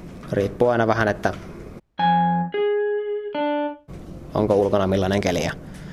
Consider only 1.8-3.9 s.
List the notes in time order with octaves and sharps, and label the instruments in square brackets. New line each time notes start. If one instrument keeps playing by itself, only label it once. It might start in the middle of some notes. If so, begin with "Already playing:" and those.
[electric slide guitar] F2 G#5
G#4
D4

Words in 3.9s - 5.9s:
onko ulkona millainen keli. Ja